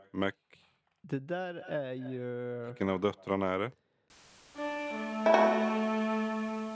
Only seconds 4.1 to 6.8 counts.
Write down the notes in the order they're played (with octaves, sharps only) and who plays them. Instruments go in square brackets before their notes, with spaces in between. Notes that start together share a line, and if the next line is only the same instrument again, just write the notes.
[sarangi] D4
A3
[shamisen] E4
F#4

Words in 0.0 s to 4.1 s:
Mac... det där är ju... Vilken av döttrarna är det?